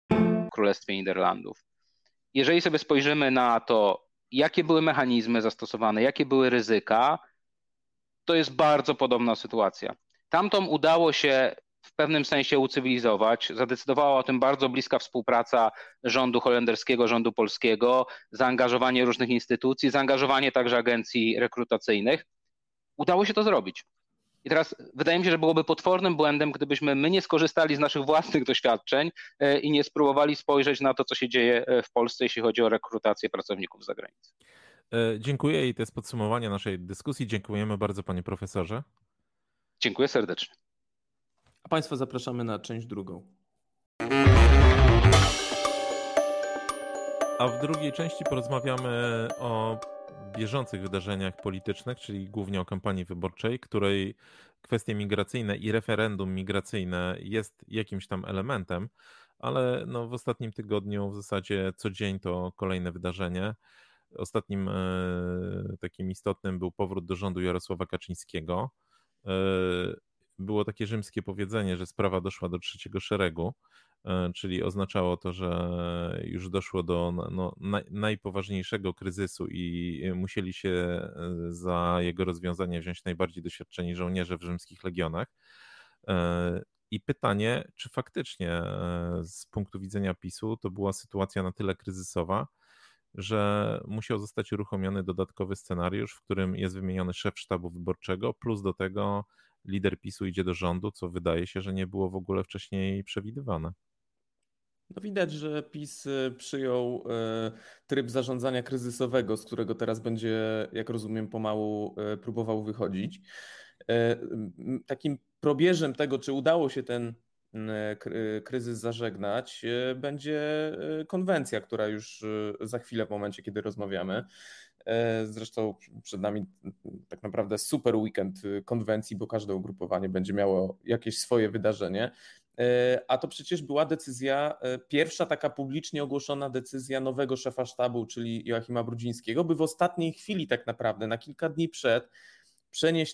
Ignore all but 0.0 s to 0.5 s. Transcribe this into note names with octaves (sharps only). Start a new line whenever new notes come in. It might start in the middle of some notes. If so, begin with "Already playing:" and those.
F3 A3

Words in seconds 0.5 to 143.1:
Królestwie Niderlandów. Jeżeli sobie spojrzymy na to, jakie były mechanizmy zastosowane, jakie były ryzyka, to jest bardzo podobna sytuacja. Tamtom udało się w pewnym sensie ucywilizować. Zadecydowała o tym bardzo bliska współpraca rządu holenderskiego, rządu polskiego, zaangażowanie różnych instytucji, zaangażowanie także agencji rekrutacyjnych. Udało się to zrobić. I teraz wydaje mi się, że byłoby potwornym błędem, gdybyśmy my nie skorzystali z naszych własnych doświadczeń e, i nie spróbowali spojrzeć na to, co się dzieje e, w Polsce, jeśli chodzi o rekrutację pracowników z zagranicy. E, dziękuję i to jest podsumowanie naszej dyskusji. Dziękujemy bardzo, panie profesorze. Dziękuję serdecznie. A Państwa zapraszamy na część drugą. A w drugiej części porozmawiamy o bieżących wydarzeniach politycznych, czyli głównie o kampanii wyborczej, której kwestie migracyjne i referendum migracyjne jest jakimś tam elementem, ale no w ostatnim tygodniu w zasadzie co dzień to kolejne wydarzenie. Ostatnim e, takim istotnym był powrót do rządu Jarosława Kaczyńskiego. E, było takie rzymskie powiedzenie, że sprawa doszła do trzeciego szeregu, czyli oznaczało to, że już doszło do no, najpoważniejszego kryzysu i musieli się e, za jego rozwiązanie wziąć najbardziej doświadczeni żołnierze w rzymskich legionach. E, I pytanie, czy faktycznie z punktu widzenia PiSu to była sytuacja na tyle kryzysowa, że musiał zostać uruchomiony dodatkowy scenariusz, w którym jest wymieniony szef sztabu wyborczego, plus do tego lider PiSu idzie do rządu, co wydaje się, że nie było w ogóle wcześniej przewidywane. No widać, że PiS y, przyjął y, tryb zarządzania kryzysowego, z którego teraz będzie, jak rozumiem, pomału y, próbował wychodzić. Takim probierzem tego, czy udało się ten kryzys zażegnać, będzie konwencja, która już za chwilę, w momencie, kiedy rozmawiamy. Zresztą przed nami tak naprawdę super weekend konwencji, bo każde ugrupowanie będzie miało jakieś swoje wydarzenie. A to przecież była decyzja, pierwsza taka publicznie ogłoszona decyzja nowego szefa sztabu, czyli Joachima Brudzińskiego, by w ostatniej chwili tak naprawdę, na kilka dni przed, przenieść